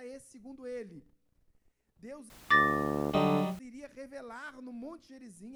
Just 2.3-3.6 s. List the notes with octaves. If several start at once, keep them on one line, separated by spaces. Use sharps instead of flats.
D2 D6 A6 A#6
D3 F#3 G3 D#4